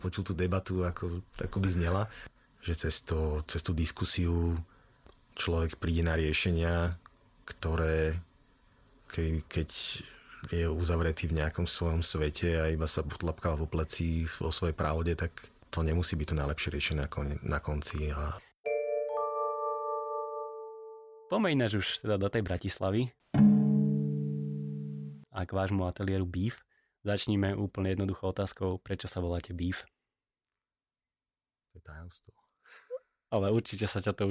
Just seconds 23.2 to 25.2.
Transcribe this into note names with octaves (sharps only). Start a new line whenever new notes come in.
D3 G#3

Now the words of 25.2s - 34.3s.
a k vášmu ateliéru Beef. Začníme úplne jednoduchou otázkou, prečo sa voláte Beef? To je tajomstvo. Ale určite sa ťa to